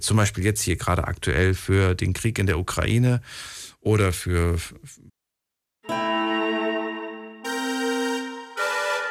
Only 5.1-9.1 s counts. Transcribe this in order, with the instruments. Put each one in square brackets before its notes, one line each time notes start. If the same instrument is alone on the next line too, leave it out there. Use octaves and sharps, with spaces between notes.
[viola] A3 A#5 [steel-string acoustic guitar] E4 G5
[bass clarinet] C4 [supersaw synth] A#4 A#5 G6
[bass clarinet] G#4 [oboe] A#4 [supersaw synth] B4 D5 A5